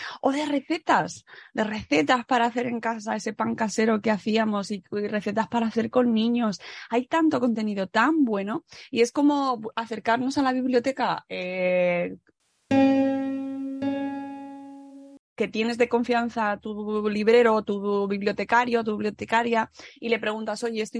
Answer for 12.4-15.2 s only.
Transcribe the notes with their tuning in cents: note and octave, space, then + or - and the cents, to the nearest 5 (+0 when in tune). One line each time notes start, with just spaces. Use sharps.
C#4 -45
C#4 +0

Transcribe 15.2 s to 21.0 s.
que tienes de confianza tu librero, tu bibliotecario, tu bibliotecaria, y le preguntas, oye, estoy